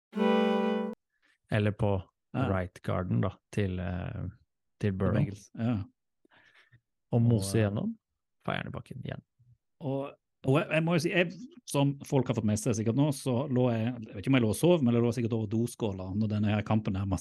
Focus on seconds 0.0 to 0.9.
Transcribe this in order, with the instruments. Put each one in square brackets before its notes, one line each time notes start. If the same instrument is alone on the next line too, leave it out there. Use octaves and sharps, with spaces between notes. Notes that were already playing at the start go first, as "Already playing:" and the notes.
[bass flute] G3 [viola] A3 B4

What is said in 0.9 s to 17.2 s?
Eller på Ja. right garden, da, til, eh, til Burrow. Ja. Og mose eh, igjennom, feier han i bakken igjen. Og, og jeg, jeg må jo si, jeg, som folk har fått med seg sikkert nå, så lå jeg jeg vet ikke om jeg lå og sov, men jeg lå sikkert over doskåla når denne her kampen nærmer